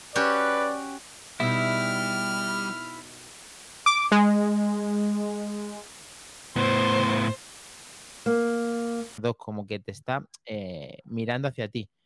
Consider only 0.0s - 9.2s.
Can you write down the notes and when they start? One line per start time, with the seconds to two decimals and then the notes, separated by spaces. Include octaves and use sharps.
0.15 C#4 F#4 G4 B4 D5
1.40 B2 G3 D#4 E4 E5 F6
3.86 D6
4.12 G#3
6.56 A2 B3 C5
8.26 A#3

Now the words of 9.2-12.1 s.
2, como que te está eh, mirando hacia ti.